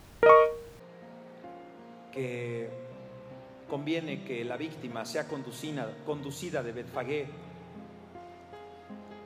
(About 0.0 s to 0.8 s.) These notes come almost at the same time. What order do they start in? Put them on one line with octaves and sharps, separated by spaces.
A#4 D#5 C#6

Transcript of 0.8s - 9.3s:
Que conviene que la víctima sea conducida, conducida de Betfagé